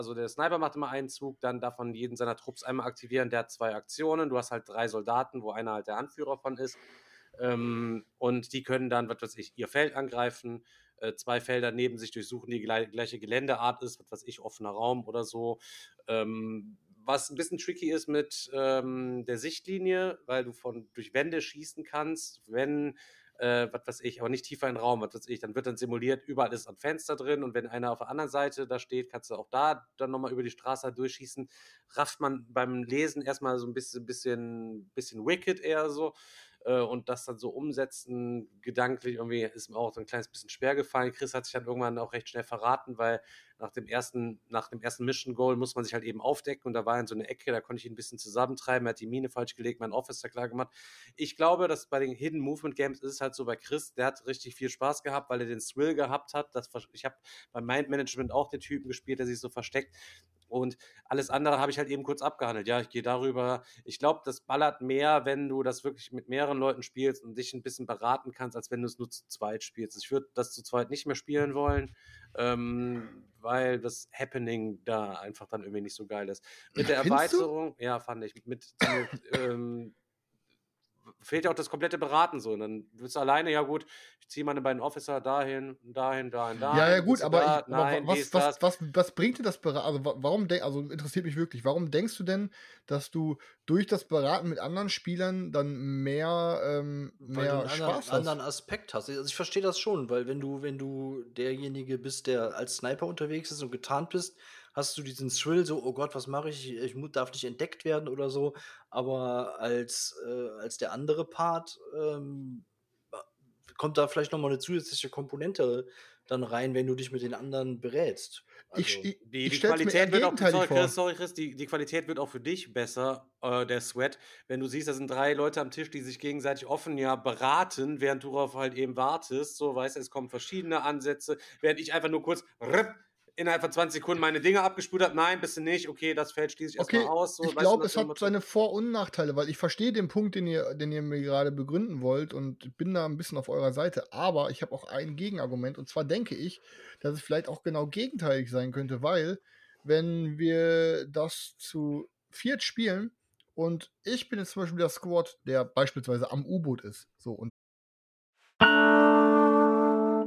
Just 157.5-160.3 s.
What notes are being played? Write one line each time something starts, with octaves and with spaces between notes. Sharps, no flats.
A3 D4 A#5 F#6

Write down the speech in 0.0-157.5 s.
Also der Sniper macht immer einen Zug, dann man jeden seiner Trupps einmal aktivieren. Der hat zwei Aktionen. Du hast halt drei Soldaten, wo einer halt der Anführer von ist. Ähm, und die können dann, was weiß ich, ihr Feld angreifen, äh, zwei Felder neben sich durchsuchen, die gleich, gleiche Geländeart ist, was weiß ich, offener Raum oder so. Ähm, was ein bisschen tricky ist mit ähm, der Sichtlinie, weil du von durch Wände schießen kannst, wenn äh, was weiß ich, aber nicht tiefer in den Raum, was weiß ich, dann wird dann simuliert, überall ist ein Fenster drin und wenn einer auf der anderen Seite da steht, kannst du auch da dann nochmal über die Straße durchschießen. Rafft man beim Lesen erstmal so ein bisschen, bisschen, bisschen wicked eher so. äh, und das dann so umsetzen, gedanklich irgendwie ist mir auch so ein kleines bisschen schwer gefallen. Chris hat sich dann irgendwann auch recht schnell verraten, weil nach dem ersten, nach dem ersten Mission Goal muss man sich halt eben aufdecken und da war in so eine Ecke, da konnte ich ihn ein bisschen zusammentreiben, er hat die Mine falsch gelegt, mein Officer klar gemacht. Ich glaube, dass bei den Hidden Movement Games ist es halt so bei Chris, der hat richtig viel Spaß gehabt, weil er den Thrill gehabt hat. Das, ich habe beim Mind Management auch den Typen gespielt, der sich so versteckt. Und alles andere habe ich halt eben kurz abgehandelt. Ja, ich gehe darüber. Ich glaube, das ballert mehr, wenn du das wirklich mit mehreren Leuten spielst und dich ein bisschen beraten kannst, als wenn du es nur zu zweit spielst. Ich würde das zu zweit nicht mehr spielen wollen, ähm, weil das Happening da einfach dann irgendwie nicht so geil ist. Mit der? Erweiterung, ja, fand ich. Mit, mit ähm, fehlt ja auch das komplette Beraten so. Und dann bist du alleine, ja gut, ich ziehe meine beiden Officer dahin, dahin, dahin, dahin. Ja, ja, gut, aber, da? ich, aber Nein, was, dies, was, das. was, was bringt dir das Beraten? Also, wa- warum also interessiert mich wirklich, warum denkst du denn, dass du durch das Beraten mit anderen Spielern dann mehr, ähm, Weil du mehr einen anderen, Spaß hast? anderen Aspekt hast. Also ich verstehe das schon, weil wenn du, wenn du derjenige bist, der als Sniper unterwegs ist und getarnt bist, hast du diesen Thrill, so, oh Gott, was mache ich? Ich darf nicht entdeckt werden oder so. Aber als, äh, als der andere Part ähm, kommt da vielleicht noch mal eine zusätzliche Komponente dann rein, wenn du dich mit den anderen berätst. Also, ich, ich, Die, ich die Qualität wird auch, sorry vor. Chris, sorry Chris, die, die Qualität wird auch für dich besser, äh, der Sweat, wenn du siehst, da sind drei Leute am Tisch, die sich gegenseitig offen ja beraten, während du darauf halt eben wartest, so weißt du, es kommen verschiedene Ansätze, während ich einfach nur kurz ripp, innerhalb von 20 Sekunden meine Dinge abgespult habe, nein, bist du nicht, okay, das Feld schließe ich Okay, erstmal aus. So, ich glaube, es hat seine Vor- und Nachteile, weil ich verstehe den Punkt, den ihr, den ihr mir gerade begründen wollt und bin da ein bisschen auf eurer Seite. Aber ich habe auch ein Gegenargument und zwar denke ich, dass es vielleicht auch genau gegenteilig sein könnte, weil wenn wir das zu viert spielen und ich bin jetzt zum Beispiel der Squad, der beispielsweise am U-Boot ist, so und